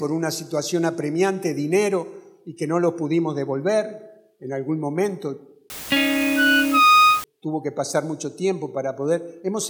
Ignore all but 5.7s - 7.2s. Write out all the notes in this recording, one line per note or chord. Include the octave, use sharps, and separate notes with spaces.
C#4 D#4
F#6
D#6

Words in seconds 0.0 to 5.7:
por una situación apremiante dinero y que no lo pudimos devolver, en algún momento